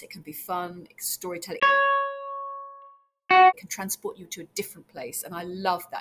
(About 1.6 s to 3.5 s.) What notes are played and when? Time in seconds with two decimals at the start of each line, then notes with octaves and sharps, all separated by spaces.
1.62 C#5
3.31 F#4